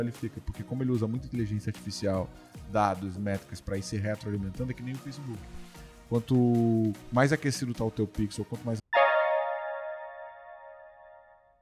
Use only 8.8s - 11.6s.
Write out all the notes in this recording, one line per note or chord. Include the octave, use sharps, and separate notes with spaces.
C#5 D#5 F5 G#5 A#5 A6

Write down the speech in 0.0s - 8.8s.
ele fica. Porque como ele usa muita inteligência artificial, dados, métricas para ir se retroalimentando, é que nem o Facebook. Quanto mais aquecido tá o teu pixel, quanto mais